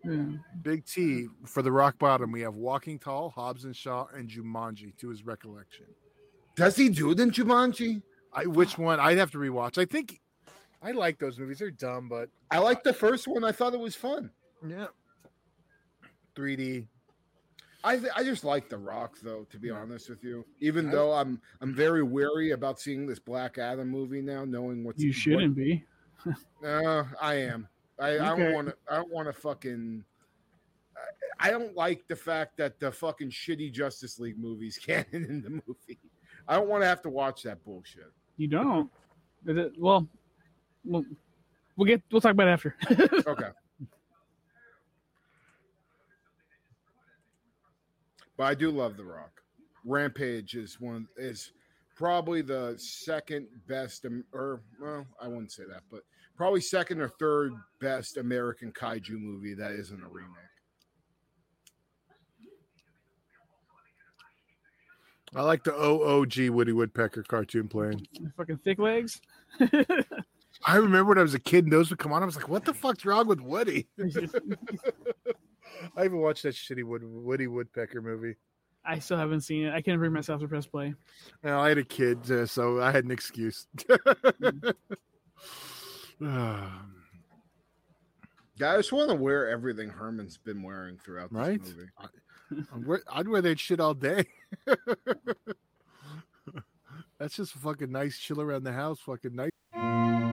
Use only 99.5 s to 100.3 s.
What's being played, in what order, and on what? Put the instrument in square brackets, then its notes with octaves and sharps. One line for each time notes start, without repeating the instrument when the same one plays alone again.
[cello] A#2 F4